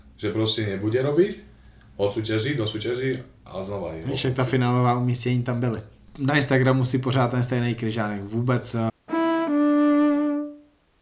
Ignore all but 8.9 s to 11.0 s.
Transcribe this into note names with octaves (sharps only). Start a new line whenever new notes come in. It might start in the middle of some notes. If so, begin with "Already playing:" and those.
E4
D4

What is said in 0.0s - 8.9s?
že proste nebude robiť, odsúťaží, dosúťaží a znova je. jak ta finálová umístění tam byly. Na Instagramu si pořád ten stejný kryžánek. Vůbec uh,